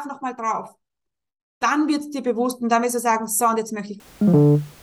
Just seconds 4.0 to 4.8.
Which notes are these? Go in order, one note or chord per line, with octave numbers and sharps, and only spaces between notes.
G#3
F3
D3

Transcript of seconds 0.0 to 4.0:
nochmal drauf. Dann wird es dir bewusst und dann wirst du sagen, so, und jetzt möchte ich